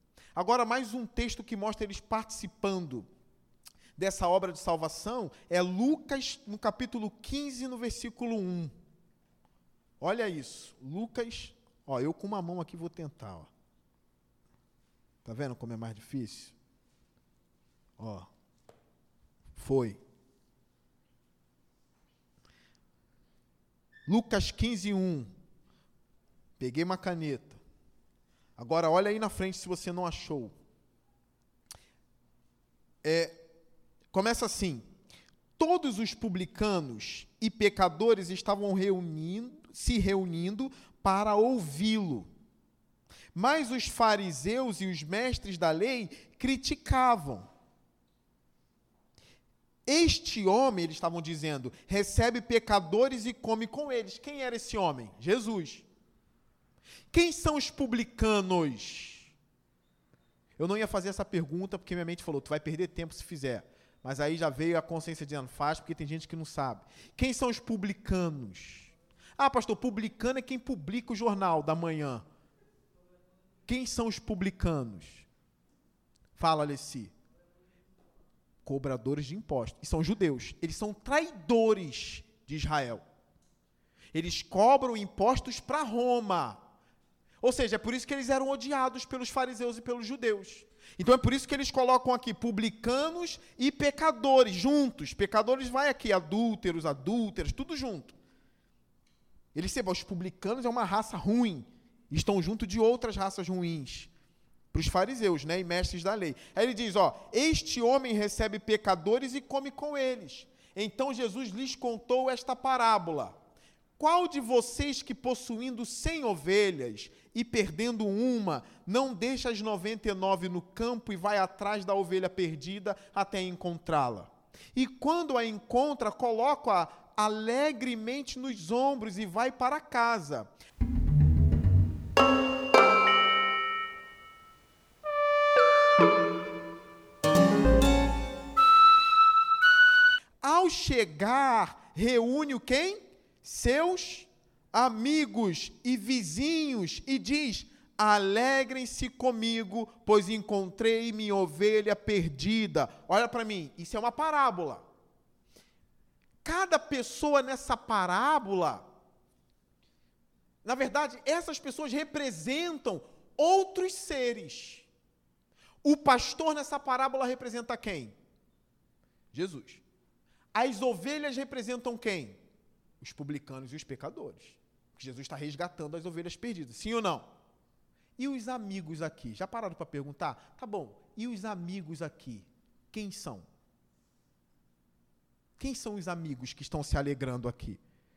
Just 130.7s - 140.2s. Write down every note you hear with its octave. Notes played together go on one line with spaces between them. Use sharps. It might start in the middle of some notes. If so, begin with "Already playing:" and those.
C4
E1
D3
D#2
E2
D#3
F#2
D#4
C4 C#5 F7
G3 C5 E6 D7
A#6 C#7 F#7
D5
B4 E6
F3 E4 G#4
D#3 D5
C#3 F3 G3
G#3
A1 C5
C#4 F#5 A5
E6
F#6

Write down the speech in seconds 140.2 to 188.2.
Ao chegar, reúne o quem? Seus amigos e vizinhos e diz: Alegrem-se comigo, pois encontrei minha ovelha perdida. Olha para mim, isso é uma parábola. Cada pessoa nessa parábola, na verdade, essas pessoas representam outros seres. O pastor nessa parábola representa quem? Jesus. As ovelhas representam quem? Os publicanos e os pecadores. Jesus está resgatando as ovelhas perdidas. Sim ou não? E os amigos aqui? Já pararam para perguntar? Tá bom, e os amigos aqui? Quem são? Quem são os amigos que estão se alegrando aqui?